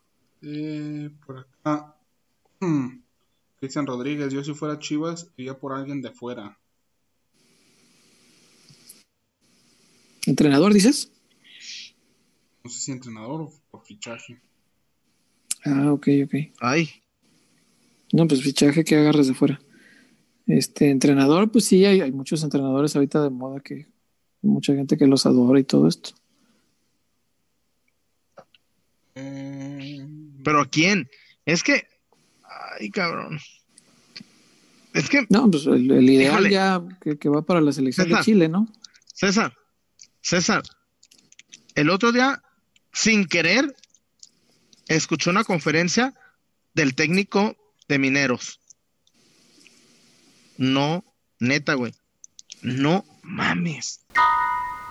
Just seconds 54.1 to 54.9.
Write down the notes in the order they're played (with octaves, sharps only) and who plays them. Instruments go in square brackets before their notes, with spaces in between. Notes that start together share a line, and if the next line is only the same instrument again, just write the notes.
[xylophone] A#5 B5 D#6 F#6 A#6 C7